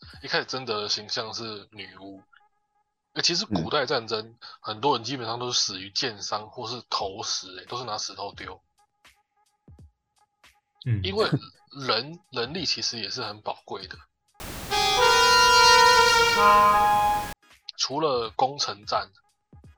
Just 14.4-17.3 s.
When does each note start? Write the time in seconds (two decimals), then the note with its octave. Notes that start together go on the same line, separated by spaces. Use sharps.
14.69 G4 G#4
14.98 A#4 B4
16.37 G#3
16.73 G#5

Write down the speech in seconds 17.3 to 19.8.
除了攻城战